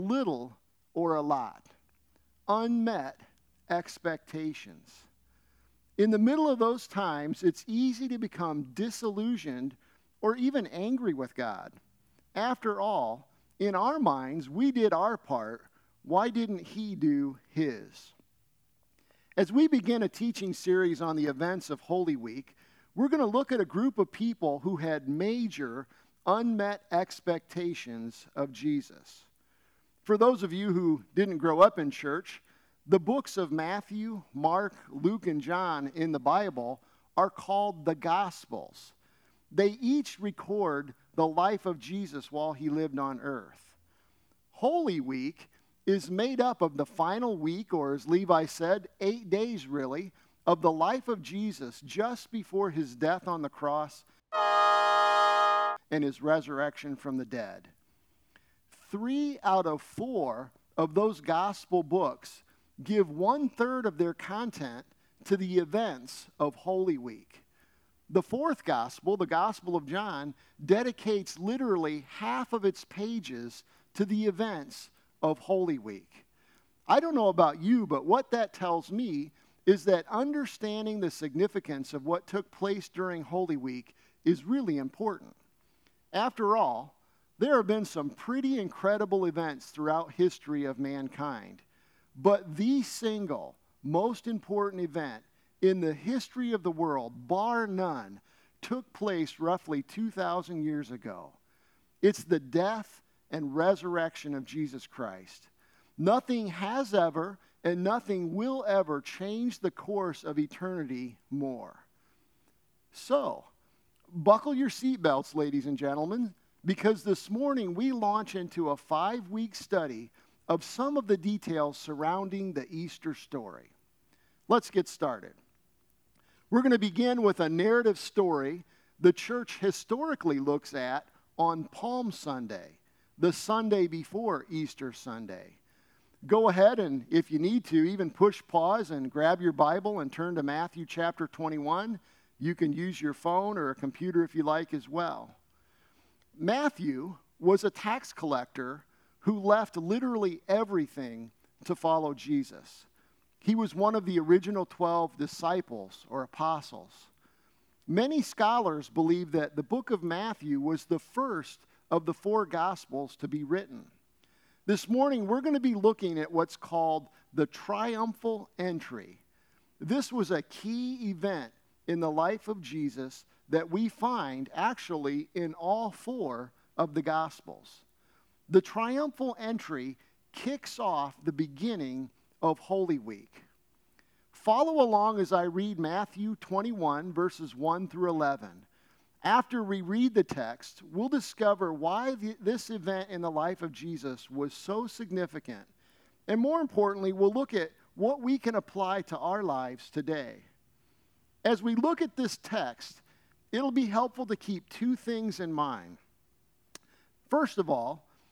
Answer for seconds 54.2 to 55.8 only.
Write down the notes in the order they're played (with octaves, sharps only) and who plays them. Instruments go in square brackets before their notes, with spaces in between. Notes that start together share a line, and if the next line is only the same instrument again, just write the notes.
[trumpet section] A#3 F4 G#4 D#5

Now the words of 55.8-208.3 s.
and his resurrection from the dead. Three out of four of those gospel books give one third of their content to the events of Holy Week. The fourth gospel, the Gospel of John, dedicates literally half of its pages to the events of Holy Week. I don't know about you, but what that tells me is that understanding the significance of what took place during Holy Week is really important. After all, there have been some pretty incredible events throughout history of mankind, but the single most important event in the history of the world, bar none, took place roughly 2,000 years ago. It's the death and resurrection of Jesus Christ. Nothing has ever and nothing will ever change the course of eternity more. So, buckle your seatbelts, ladies and gentlemen, because this morning we launch into a five week study of some of the details surrounding the Easter story. Let's get started. We're going to begin with a narrative story the church historically looks at on Palm Sunday, the Sunday before Easter Sunday go ahead and, if you need to, even push pause and grab your Bible and turn to Matthew chapter 21. You can use your phone or a computer if you like as well. Matthew was a tax collector who left literally everything to follow Jesus. He was one of the original 12 disciples or apostles. Many scholars believe that the book of Matthew was the first of the four gospels to be written. This morning, we're going to be looking at what's called the triumphal entry. This was a key event in the life of Jesus that we find actually in all four of the Gospels. The triumphal entry kicks off the beginning of Holy Week. Follow along as I read Matthew 21, verses 1 through 11. After we read the text, we'll discover why the, this event in the life of Jesus was so significant. And more importantly, we'll look at what we can apply to our lives today. As we look at this text, it'll be helpful to keep two things in mind. First of all,